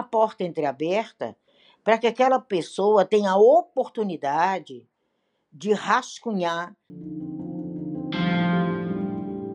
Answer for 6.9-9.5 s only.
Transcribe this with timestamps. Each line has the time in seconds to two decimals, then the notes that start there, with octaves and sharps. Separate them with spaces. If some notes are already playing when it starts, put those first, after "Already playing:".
Already playing: D3 F3
7.01 D#4
7.20 C4
7.39 F3
7.58 D3
7.76 D#4
7.95 C4
8.13 F3 G3
8.33 A2
8.52 G4
8.70 D4
8.89 G3
9.08 A2
9.27 G4